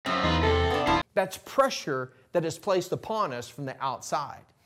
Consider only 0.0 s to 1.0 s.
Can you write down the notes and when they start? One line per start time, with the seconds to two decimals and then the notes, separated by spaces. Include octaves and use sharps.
0.06 F#2 F3 C4
0.23 E2 D#4 F4 B4
0.43 C3 A4
0.70 B3 D4
0.87 E1 E4 C5 F5 A5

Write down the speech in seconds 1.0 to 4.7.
That's pressure that is placed upon us from the outside.